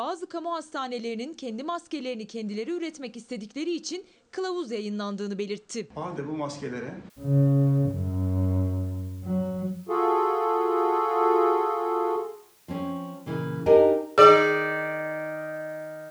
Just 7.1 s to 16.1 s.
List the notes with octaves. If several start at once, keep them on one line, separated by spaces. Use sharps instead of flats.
C#3
F#2
F#3
F4 F#4 G#4 A4
F3 C4 C#4
A#2 C#3 E3
D4 D#4 G4 A#4 D#5 G#5
D#3 G#4 D5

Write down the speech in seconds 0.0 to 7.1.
bazı kamu hastanelerinin kendi maskelerini kendileri üretmek istedikleri için kılavuz yayınlandığını belirtti. Halde bu maskelere